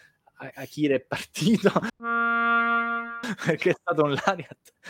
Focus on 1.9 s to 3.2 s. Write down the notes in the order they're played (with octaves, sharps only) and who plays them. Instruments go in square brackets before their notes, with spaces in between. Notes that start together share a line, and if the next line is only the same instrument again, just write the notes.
[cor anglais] A#3